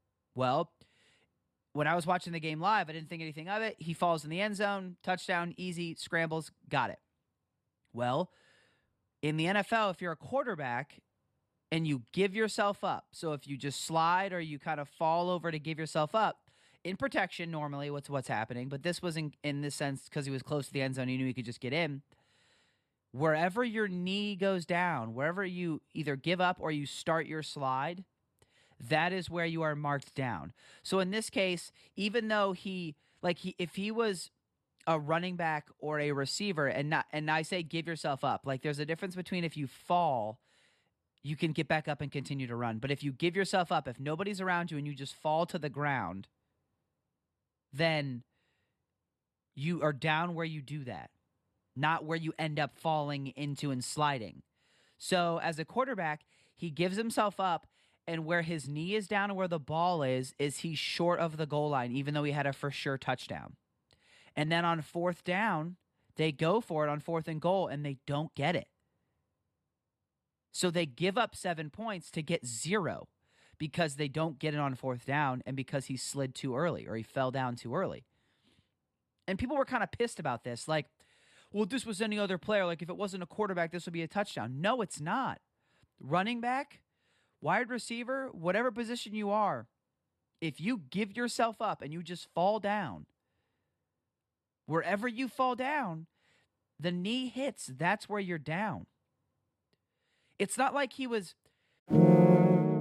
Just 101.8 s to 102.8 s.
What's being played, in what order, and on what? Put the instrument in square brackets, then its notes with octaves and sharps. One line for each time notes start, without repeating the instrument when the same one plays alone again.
[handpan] D#3 A3 D#4 [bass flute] F3 [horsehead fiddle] F#3